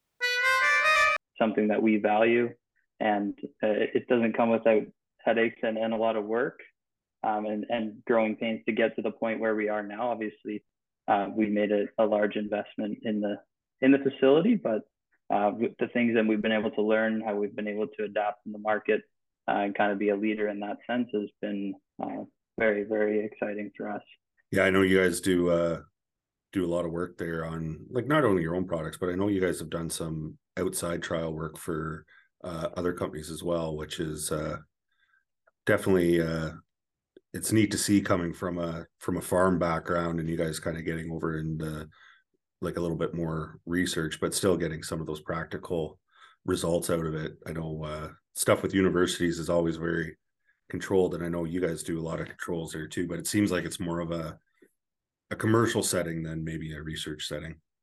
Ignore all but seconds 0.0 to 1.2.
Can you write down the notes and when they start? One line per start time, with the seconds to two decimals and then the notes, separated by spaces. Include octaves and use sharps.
0.22 B4
0.43 C5
0.63 D5
0.84 D#5
0.96 D5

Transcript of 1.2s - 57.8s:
something that we value, and uh, it doesn't come without headaches and, and a lot of work um, and, and growing pains to get to the point where we are now. Obviously, uh, we made a, a, large investment in the in the facility, but uh, the things that we've been able to learn, how we've been able to adapt in the market, uh, and kind of be a leader in that sense has been uh, very very exciting for us. Yeah, I know you guys do uh, do a lot of work there on like not only your own products, but I know you guys have done some outside trial work for uh, other companies as well, which is definitely it's neat to see coming from a from a farm background and you guys kind of getting over into like a little bit more research but still getting some of those practical results out of it. I know uh, stuff with universities is always very controlled and i know you guys do a lot of controls there too but it seems like it's more of a a commercial setting than maybe a research setting.